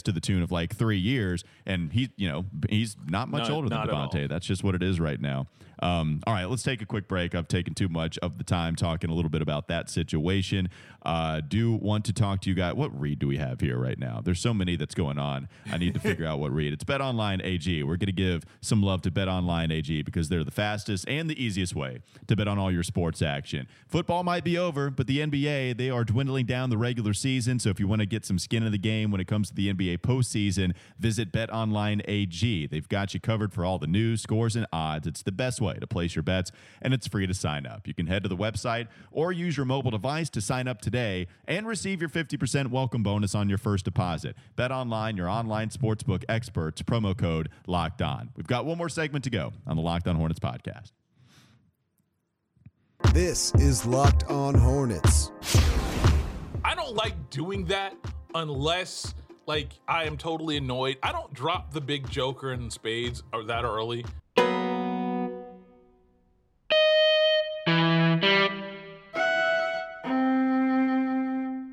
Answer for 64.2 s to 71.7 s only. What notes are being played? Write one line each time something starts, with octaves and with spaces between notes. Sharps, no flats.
F#3 A#3 B3 B4
D#5
E3
G3
E5 F#5
C4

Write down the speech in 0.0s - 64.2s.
to the tune of like three years. And he, you know, he's not much Not- older than not all. Devontae. That's just what it is right now. Um, all right, let's take a quick break. I've taken too much of the time talking a little bit about that situation. Uh, do want to talk to you guys. What read do we have here right now? There's so many that's going on. I need to figure out what read. It's Bet Online AG. We're going to give some love to Bet Online AG because they're the fastest and the easiest way to bet on all your sports action. Football might be over, but the NBA they are dwindling down the regular season. So if you want to get some skin in the game when it comes to the NBA postseason, visit Bet Online AG. They've got you covered for all the news, scores, and odds. It's the best way to place your bets, and it's free to sign up. You can head to the website or use your mobile device to sign up today and receive your 50% welcome bonus on your first deposit. Bet Online, your online sportsbook experts, promo code locked on. We've got one more segment to go on the Locked On Hornets podcast. This is Locked On Hornets. I don't like doing that unless like I am totally annoyed. I don't drop the big joker in spades or that early.